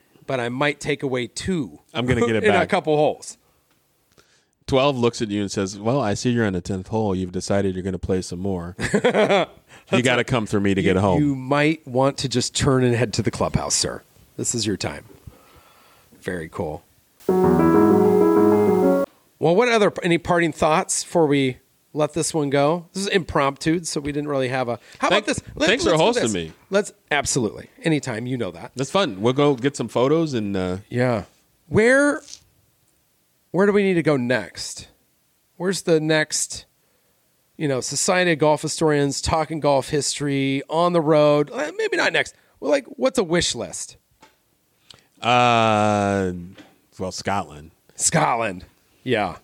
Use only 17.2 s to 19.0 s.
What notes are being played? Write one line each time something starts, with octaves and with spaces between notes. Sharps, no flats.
F#3
E2
E4
G#2
F#3
G#4
E4
G#2
G#4
F#3
C#4